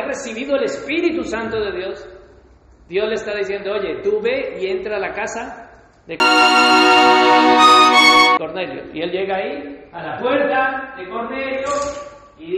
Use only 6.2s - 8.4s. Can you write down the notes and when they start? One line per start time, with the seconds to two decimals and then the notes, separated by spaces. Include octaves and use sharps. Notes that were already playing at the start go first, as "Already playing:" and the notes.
Already playing: B3 D#4 F#4 F6
7.60 D#6
7.92 C#6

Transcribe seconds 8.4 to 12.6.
Cornelio. Y él llega ahí, a la puerta de Cornelio, y